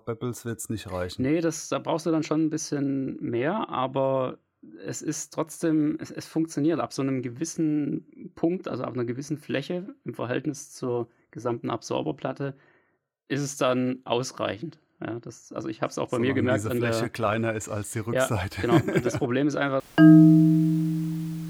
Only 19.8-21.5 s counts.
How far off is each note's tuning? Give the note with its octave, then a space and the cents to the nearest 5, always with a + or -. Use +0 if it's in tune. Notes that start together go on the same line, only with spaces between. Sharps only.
E3 +0 D#4 +5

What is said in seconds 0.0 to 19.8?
Böppels wird es nicht reichen. Nee, das, da brauchst du dann schon ein bisschen mehr, aber es ist trotzdem, es, es funktioniert ab so einem gewissen Punkt, also ab einer gewissen Fläche im Verhältnis zur gesamten Absorberplatte, ist es dann ausreichend. Ja, das, also ich habe es auch bei Solange mir gemerkt. Diese Fläche der, kleiner ist als die Rückseite. Ja, genau. Das Problem ist einfach,